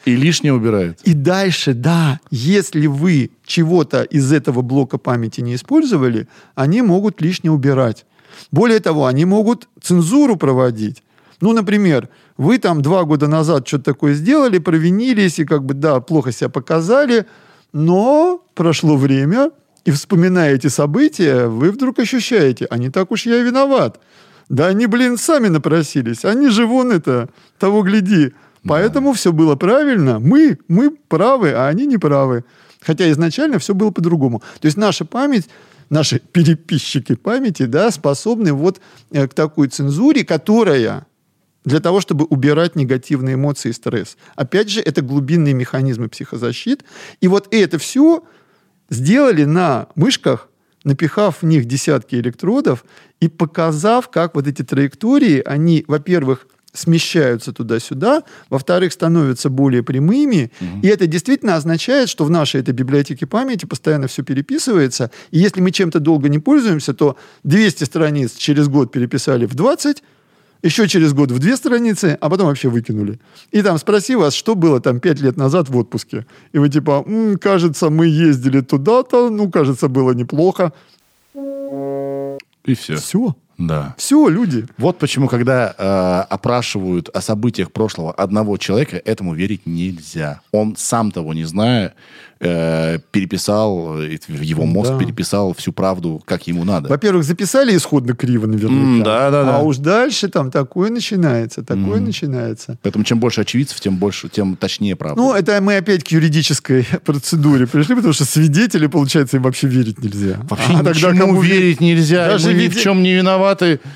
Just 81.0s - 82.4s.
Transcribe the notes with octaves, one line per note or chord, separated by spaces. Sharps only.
C#4
C#3